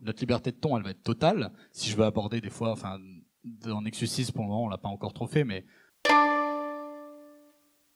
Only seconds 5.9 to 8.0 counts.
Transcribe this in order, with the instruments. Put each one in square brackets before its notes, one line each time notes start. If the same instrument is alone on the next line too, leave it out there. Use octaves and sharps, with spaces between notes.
[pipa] D4 D5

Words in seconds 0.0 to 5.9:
Notre liberté de ton, elle va être totale. Si je veux aborder des fois, enfin, dans Nexus 6, pour le moment, on l'a pas encore trop fait, mais